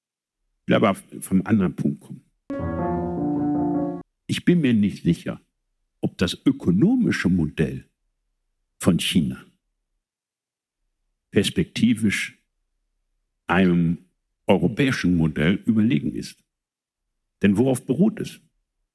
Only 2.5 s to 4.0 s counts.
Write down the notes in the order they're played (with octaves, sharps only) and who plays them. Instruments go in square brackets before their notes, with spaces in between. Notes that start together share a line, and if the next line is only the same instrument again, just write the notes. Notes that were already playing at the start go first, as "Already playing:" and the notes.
Already playing: [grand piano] C#4
E2
F3
F3
D3
D3
F3
C#4